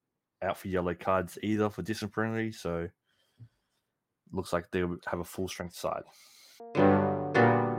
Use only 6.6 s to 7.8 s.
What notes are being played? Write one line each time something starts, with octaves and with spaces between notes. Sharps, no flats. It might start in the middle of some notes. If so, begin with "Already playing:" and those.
Already playing: A#3
G2 D3 F#3 B3
A#2 G3 B3 D4 F#4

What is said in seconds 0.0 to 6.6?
out for yellow cards either for disciplinary, so looks like they have a full strength side.